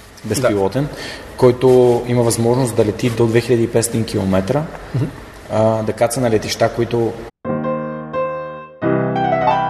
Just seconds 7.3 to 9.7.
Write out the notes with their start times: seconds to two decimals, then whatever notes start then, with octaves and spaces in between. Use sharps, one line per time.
7.45 D#2 D#3 C5
7.64 C5
8.13 C5
8.82 C2 C3 E3 D#5
9.16 G5
9.24 F#5
9.32 E5
9.41 D#5 F#5
9.47 A5
9.50 G5 B5